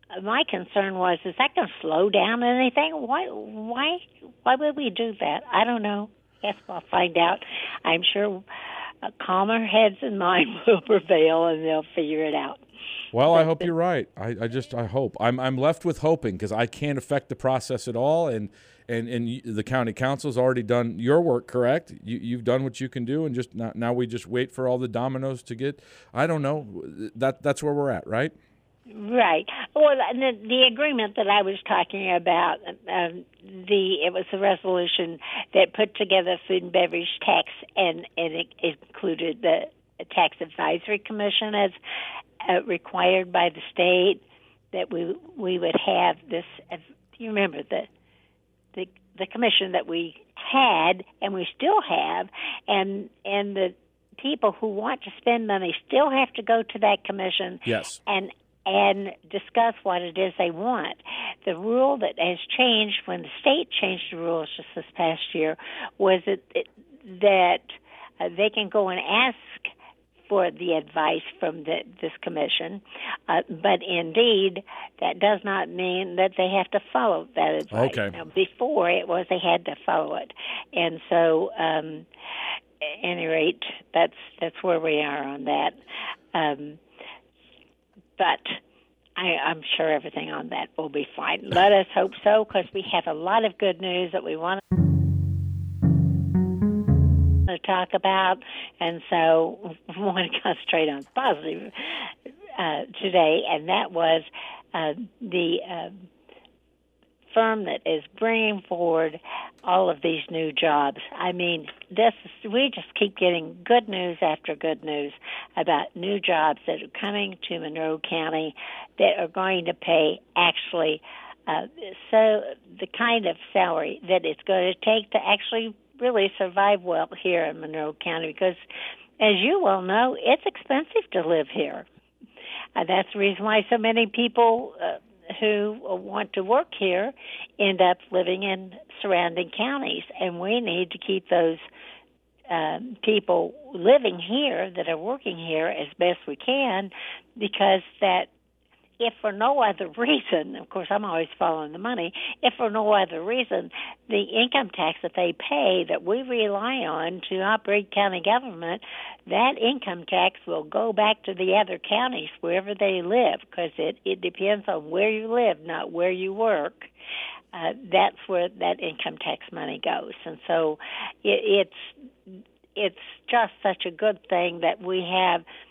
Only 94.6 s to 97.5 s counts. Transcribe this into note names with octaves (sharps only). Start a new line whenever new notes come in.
F#3
F#2 C#3 E3
F#2 C#3 E3
F#3
G#3
E2 C#3 G#3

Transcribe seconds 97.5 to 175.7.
to talk about, and so we want to concentrate on positive uh, today, and that was uh, the. Uh, firm that is bringing forward all of these new jobs. I mean, this is, we just keep getting good news after good news about new jobs that are coming to Monroe County that are going to pay actually uh, so the kind of salary that it's going to take to actually really survive well here in Monroe County because as you well know, it's expensive to live here. Uh, that's the reason why so many people uh, who want to work here end up living in surrounding counties, and we need to keep those um, people living here that are working here as best we can, because that if for no other reason, of course, I'm always following the money. If for no other reason, the income tax that they pay that we rely on to operate county government, that income tax will go back to the other counties wherever they live, because it it depends on where you live, not where you work. Uh, that's where that income tax money goes, and so it, it's it's just such a good thing that we have